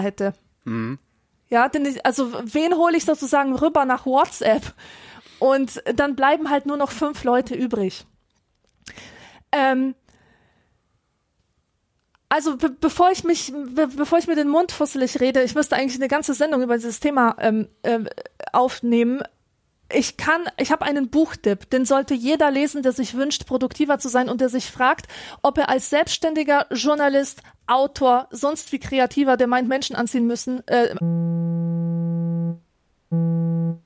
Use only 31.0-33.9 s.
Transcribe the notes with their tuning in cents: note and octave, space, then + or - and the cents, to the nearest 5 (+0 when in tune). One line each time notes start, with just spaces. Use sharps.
E3 +35
E3 +15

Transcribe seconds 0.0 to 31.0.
hätte? Mhm. Ja, denn ich, also wen hole ich sozusagen rüber nach WhatsApp? Und dann bleiben halt nur noch fünf Leute übrig. Ähm, also be bevor ich mich, be bevor ich mir den Mund fusselig rede, ich müsste eigentlich eine ganze Sendung über dieses Thema ähm, äh, aufnehmen ich kann, ich habe einen Buchtipp, den sollte jeder lesen, der sich wünscht, produktiver zu sein und der sich fragt, ob er als selbstständiger Journalist, Autor, sonst wie Kreativer, der meint, Menschen anziehen müssen, äh,